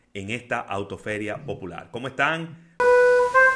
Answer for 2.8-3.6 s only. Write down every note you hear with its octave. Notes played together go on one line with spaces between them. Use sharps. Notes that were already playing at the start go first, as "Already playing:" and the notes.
Already playing: B4
C5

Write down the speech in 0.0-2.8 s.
en esta autoferia popular. ¿Cómo están?